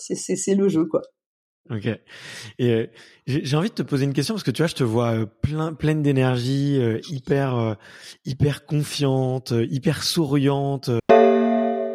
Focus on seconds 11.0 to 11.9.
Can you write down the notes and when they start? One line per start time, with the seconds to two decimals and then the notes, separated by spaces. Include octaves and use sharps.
11.09 A#3 G4 A4 C#5 E5 F5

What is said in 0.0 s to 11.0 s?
C'est, c'est, c'est le jeu, quoi. Ok. Et euh, j'ai envie de te poser une question parce que tu vois, je te vois euh, plein, pleine d'énergie, hyper, hyper confiante, hyper souriante.